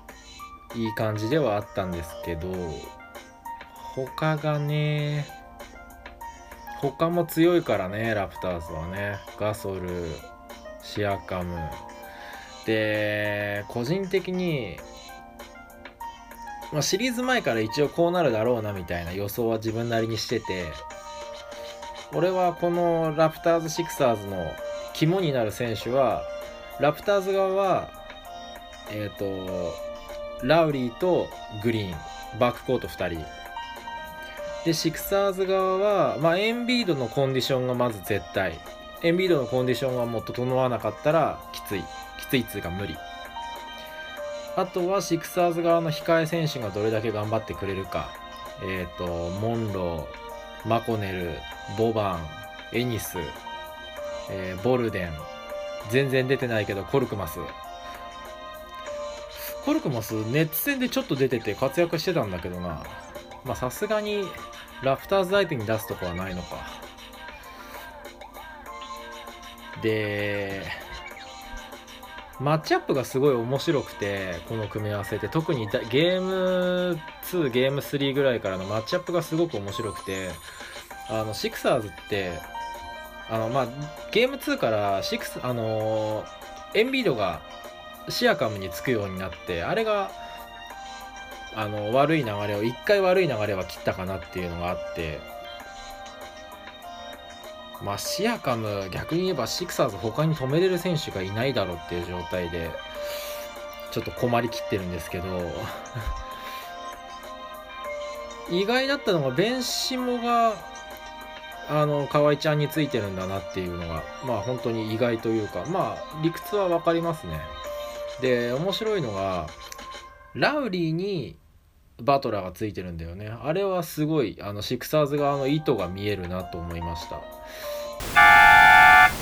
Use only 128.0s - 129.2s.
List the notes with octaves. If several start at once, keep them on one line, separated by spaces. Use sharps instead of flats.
F5 F#5 G#5 A5 D6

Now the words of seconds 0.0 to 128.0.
いい感じではあったんですけど、他がね、他も強いからね、ラプターズはね。ガソル、シアカム。で、個人的に、まあ、シリーズ前から一応こうなるだろうなみたいな予想は自分なりにしてて、俺はこのラプターズ・シクサーズの肝になる選手はラプターズ側はえっ、ー、とラウリーと グリーンバックコート2人 でシクサーズ側は、まあ、エンビードのコンディションがまず絶対。エンビードのコンディションがもっと整わなかったらきつい。きついっつうか無理。あとはシクサーズ側の控え選手がどれだけ頑張ってくれるか。えっ、ー、とモンローマコネルボバンエニス、えー、ボルデン。全然出てないけどコルクマス。コルクマスネッツ戦でちょっと出てて活躍してたんだけどな。まあさすがにラプターズ相手に出すとこはないのか。でマッチアップがすごい面白くてこの組み合わせって。特にゲーム2ゲーム3ぐらいからのマッチアップがすごく面白くて。あのシクサーズってあのまあ ゲーム2からシクスあの エンビードがシアカムにつくようになってあれがあの悪い流れを一回悪い流れは切ったかなっていうのがあってまあシアカム逆に言えばシクサーズ他に止めれる選手がいないだろうっていう状態でちょっと困りきってるんですけど意外だったのがベンシモがあの河合ちゃんについてるんだなっていうのがまあ本当に意外というかまあ理屈は分かりますね。で面白いのがラウリーにバトラーがついてるんだよね。あれはすごいあのシクサーズ側の意図が見えるなと思いました。